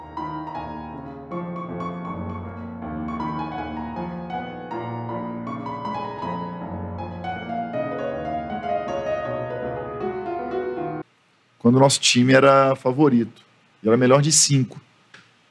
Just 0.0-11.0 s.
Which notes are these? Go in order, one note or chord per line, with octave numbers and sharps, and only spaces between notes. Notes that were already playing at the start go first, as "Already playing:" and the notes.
Already playing: D#2 A#3 A#5
D#3 B5
A#5
D#2 G#5
C#3
F3 C#6
C#6
F2
C#6
F#1 C#6
C#6
A#3
D#2
C#6
D#3 B5
G#5
F#5
D#2 G#5
A#5
F3 G#5
F#5
B3 G#5
A#2 A#5
A#1 B5
C#3 C#6
B5
G#3 B5
G#5
A#5
A#5
F2 B5
F#1
F3 G#5
F#5
A#3
F5
C#3 D#5
B4
C#5
D#2
F5
G#3 F#5
F5
D#5
C#2 C#5
D#5
B2 C#5
B4
C#2
G#4
G#3 F#4
F4
B3
F#4
D#3 F4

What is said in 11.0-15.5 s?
quando o nosso time era favorito. Era melhor de cinco.